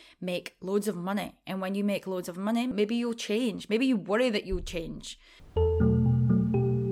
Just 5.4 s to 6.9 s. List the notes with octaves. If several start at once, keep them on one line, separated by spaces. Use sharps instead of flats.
E2 A4
B2 F#3 A3
B2
F#3 A3
B2 G4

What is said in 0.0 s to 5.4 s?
make loads of money. And when you make loads of money, maybe you'll change. Maybe you worry that you'll change.